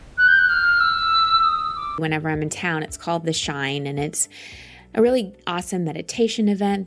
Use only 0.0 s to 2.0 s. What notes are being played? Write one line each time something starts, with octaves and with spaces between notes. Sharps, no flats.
F#6
G6
F#6
F6
E6
D#6
D6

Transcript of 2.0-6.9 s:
whenever I'm in town. It's called The Shine, and it's a really awesome meditation event.